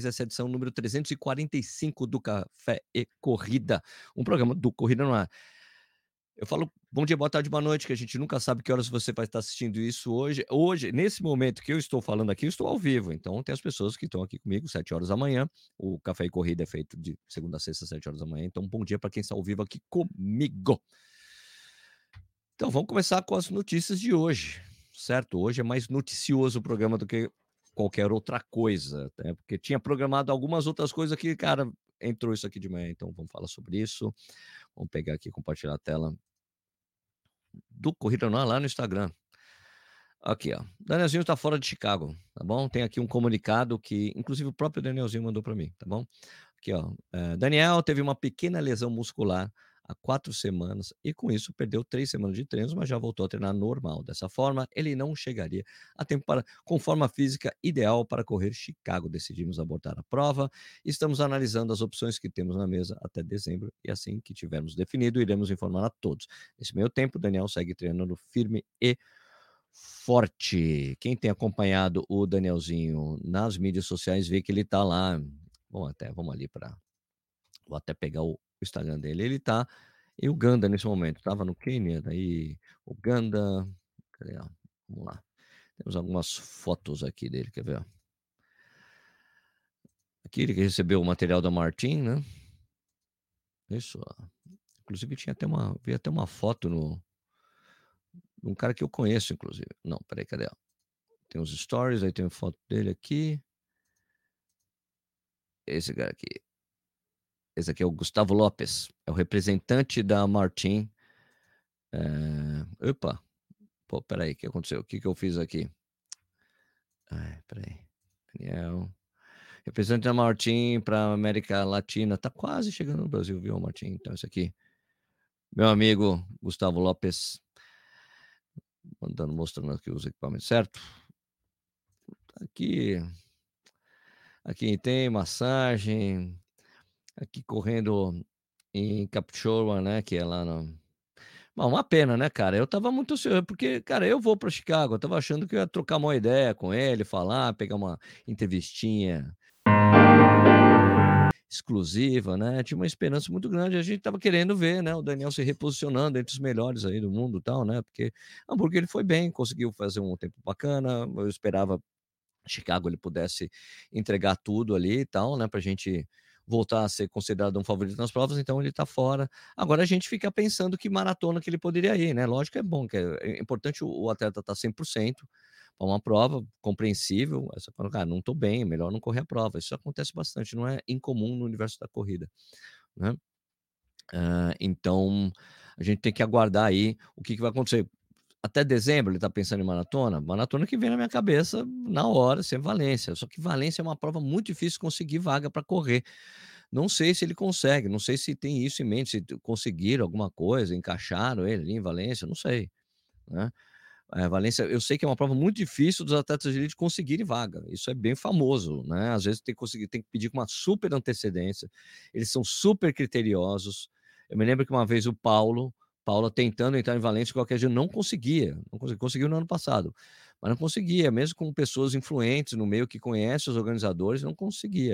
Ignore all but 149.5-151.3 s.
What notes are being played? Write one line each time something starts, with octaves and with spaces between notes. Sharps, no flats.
G#2
D#3 A#3 D4 G4
G#2
F3 A#3 D4 G4
G2
D3 G3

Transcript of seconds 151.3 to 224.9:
exclusiva, né? Tinha uma esperança muito grande, a gente tava querendo ver, né, o Daniel se reposicionando entre os melhores aí do mundo tal, né? Porque Hamburgo ele foi bem, conseguiu fazer um tempo bacana, eu esperava Chicago ele pudesse entregar tudo ali e tal, né, pra gente voltar a ser considerado um favorito nas provas, então ele está fora. Agora a gente fica pensando que maratona que ele poderia ir, né? Lógico que é bom, que é, é importante o, atleta estar tá 100% para uma prova compreensível. Essa, cara, não estou bem, é melhor não correr a prova. Isso acontece bastante, não é incomum no universo da corrida, né? Uh, então a gente tem que aguardar aí o que, que vai acontecer até dezembro ele está pensando em maratona, maratona que vem na minha cabeça na hora, sem Valência. Só que Valência é uma prova muito difícil conseguir vaga para correr. Não sei se ele consegue, não sei se tem isso em mente, se conseguiram alguma coisa, encaixaram ele em Valência, não sei. Né? É, Valência, eu sei que é uma prova muito difícil dos atletas de elite conseguirem vaga. Isso é bem famoso, né? Às vezes tem que conseguir, tem que pedir com uma super antecedência. Eles são super criteriosos. Eu me lembro que uma vez o Paulo, Paula tentando entrar em Valência de qualquer jeito, não conseguia, não conseguia, conseguiu no ano passado, mas não conseguia, mesmo com pessoas influentes no meio que conhecem os organizadores, não conseguia,